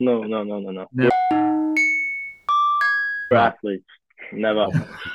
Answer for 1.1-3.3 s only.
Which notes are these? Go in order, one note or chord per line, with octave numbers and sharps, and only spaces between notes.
F#5
D#4
C#7
D6
G#6